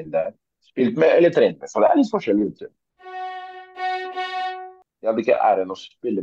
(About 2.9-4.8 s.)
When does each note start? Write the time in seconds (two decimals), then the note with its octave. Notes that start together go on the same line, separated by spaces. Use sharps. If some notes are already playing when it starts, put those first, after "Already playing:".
3.04 F#4
3.78 F#4
4.16 F#4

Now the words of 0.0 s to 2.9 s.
inn der. Spilt med eller trent med, for det er litt forskjellig ute.